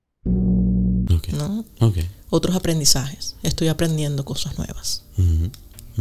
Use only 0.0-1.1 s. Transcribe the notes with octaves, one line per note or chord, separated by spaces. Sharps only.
A#1 A#2 F#3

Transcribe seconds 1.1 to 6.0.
¿no? Otros aprendizajes. Estoy aprendiendo cosas nuevas.